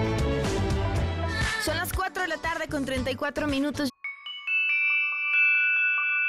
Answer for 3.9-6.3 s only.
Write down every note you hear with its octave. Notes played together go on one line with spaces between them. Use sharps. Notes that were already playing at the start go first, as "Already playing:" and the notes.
Already playing: C#6
D6 C#7
D6 F#7
F#6 E7
D6 D7
D6
D6
F#6 E7
F#6
F#6
D6